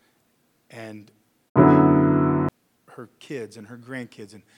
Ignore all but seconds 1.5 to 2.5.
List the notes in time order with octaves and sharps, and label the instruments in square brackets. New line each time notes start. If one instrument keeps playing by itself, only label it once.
[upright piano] F#2 D3 F#3 B3 E4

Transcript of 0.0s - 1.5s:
and